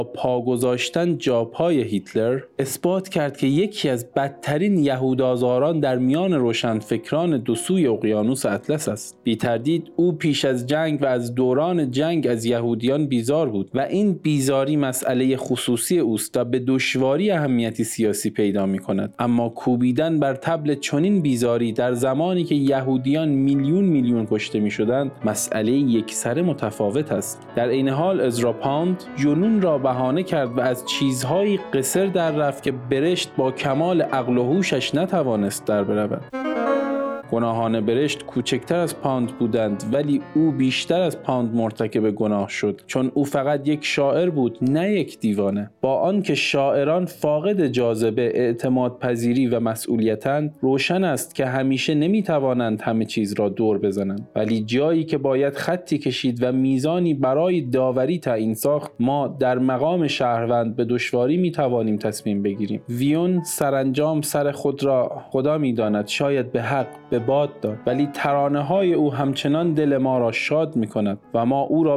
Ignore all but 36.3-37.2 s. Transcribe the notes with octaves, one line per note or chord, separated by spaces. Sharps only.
C4
D#4
A#3
C#4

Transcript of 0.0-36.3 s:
پا گذاشتن جاپای هیتلر اثبات کرد که یکی از بدترین یهودازاران در میان روشنفکران دو سوی اقیانوس اطلس است. بی تردید او پیش از جنگ و دوران جنگ از یهودیان بیزار بود و این بیزاری مسئله خصوصی اوست و به دشواری اهمیتی سیاسی پیدا می کند اما کوبیدن بر تبل چنین بیزاری در زمانی که یهودیان میلیون میلیون کشته می شدند مسئله یکسره متفاوت است. در این حال ازرا پاوند جنون را بهانه کرد و از چیزهایی قصر در رفت که برشت با کمال عقل و هوشش نتوانست در برود.